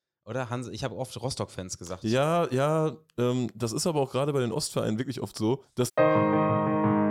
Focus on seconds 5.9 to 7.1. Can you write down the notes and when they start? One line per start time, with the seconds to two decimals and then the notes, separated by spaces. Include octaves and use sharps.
5.97 D#3 C5 D#5
6.15 G#2
6.33 D#3
6.49 G#2
6.66 D#3
6.84 G#2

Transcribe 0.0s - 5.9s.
Oder? Hansa, ich habe oft Rostock-Fans gesagt. Ja, ja, ähm, das ist aber auch gerade bei den Ostvereinen wirklich oft so, dass